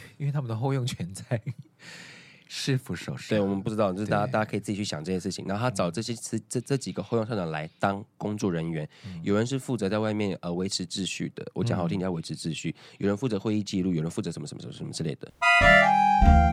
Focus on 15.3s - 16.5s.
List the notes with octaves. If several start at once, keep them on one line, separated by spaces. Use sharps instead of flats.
F5 B5 D#6
D#3 G3 D5 E5 F5
G5 G#5
D2 E3 F5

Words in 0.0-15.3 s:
因为他们的后用权在。师傅手上，对，我们不知道，就是大家大家可以自己去想这些事情。然后他找这些这这这几个后用校长来当工作人员，嗯、有人是负责在外面呃维持秩序的，我讲好听点叫维持秩序；有人负责会议记录，有人负责什么什么什么什么之类的。